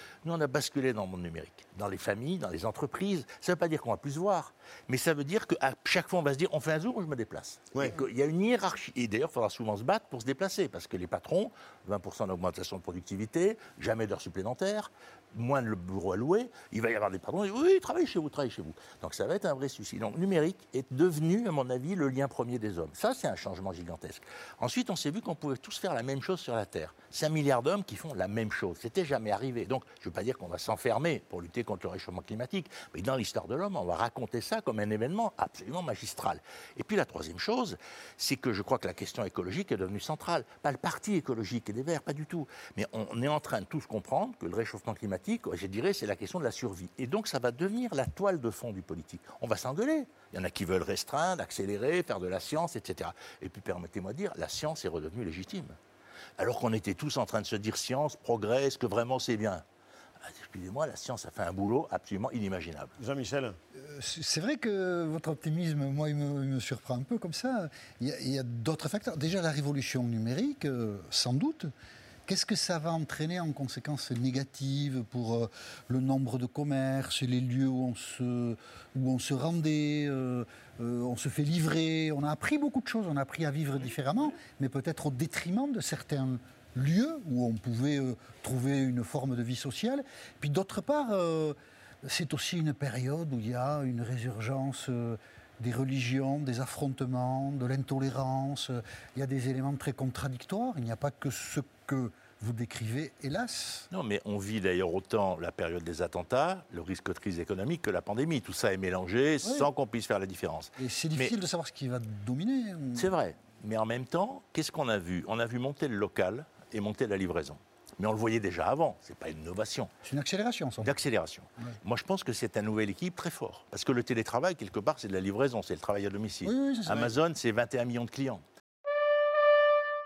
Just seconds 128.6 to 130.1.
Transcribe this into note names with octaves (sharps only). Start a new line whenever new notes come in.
D5
D5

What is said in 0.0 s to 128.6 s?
Nous, on a basculé dans le monde numérique. Dans les familles, dans les entreprises. Ça ne veut pas dire qu'on va plus se voir, mais ça veut dire qu'à chaque fois, on va se dire, on fait un zoom ou je me déplace. Qu'il y a une hiérarchie. Et d'ailleurs, il faudra souvent se battre pour se déplacer, parce que les patrons, 20% d'augmentation de productivité, jamais d'heures supplémentaires, moins de bureaux à louer, il va y avoir des patrons disent, oui, travaillez chez vous, travaillez chez vous. Donc ça va être un vrai souci. Donc numérique est devenu, à mon avis, le lien premier des hommes. Ça, c'est un changement gigantesque. Ensuite, on s'est vu qu'on pouvait tous faire la même chose sur la Terre. 5 milliards d'hommes qui font la même chose. C'était jamais arrivé. Donc, je ne veux pas dire qu'on va s'enfermer pour lutter contre le réchauffement climatique, mais dans l'histoire de l'homme, on va raconter ça comme un événement absolument magistral. Et puis la troisième chose, c'est que je crois que la question écologique est devenue centrale. Pas le parti écologique et des Verts, pas du tout. Mais on est en train de tous comprendre que le réchauffement climatique, je dirais, c'est la question de la survie. Et donc, ça va devenir la toile de fond du politique. On va s'engueuler. Il y en a qui veulent restreindre, accélérer, faire de la science, etc. Et puis, permettez-moi de dire, la science est redevenue légitime. Alors qu'on était tous en train de se dire science, progrès, est-ce que vraiment c'est bien Ah, Excusez-moi, la science a fait un boulot absolument inimaginable. Jean-Michel C'est vrai que votre optimisme, moi, il me, il me surprend un peu comme ça. Il y a, il y a d'autres facteurs. Déjà, la révolution numérique, euh, sans doute. Qu'est-ce que ça va entraîner en conséquences négatives pour euh, le nombre de commerces, les lieux où on se, où on se rendait, euh, euh, on se fait livrer? On a appris beaucoup de choses, on a appris à vivre différemment, mais peut-être au détriment de certains lieux où on pouvait trouver une forme de vie sociale. Puis d'autre part, c'est aussi une période où il y a une résurgence des religions, des affrontements, de l'intolérance. Il y a des éléments très contradictoires. Il n'y a pas que ce que vous décrivez, hélas. Non, mais on vit d'ailleurs autant la période des attentats, le risque de crise économique que la pandémie. Tout ça est mélangé sans qu'on puisse faire la différence. Et c'est difficile de savoir ce qui va dominer. C'est vrai. Mais en même temps, qu'est-ce qu'on a vu? On a vu monter le local et monter la livraison. Mais on le voyait déjà avant, ce n'est pas une innovation. C'est une accélération, ça. Une accélération. Moi, je pense que c'est un nouvel équilibre très fort. Parce que le télétravail, quelque part, c'est de la livraison, c'est le travail à domicile. Oui, oui. Amazon, c'est 21 millions de clients.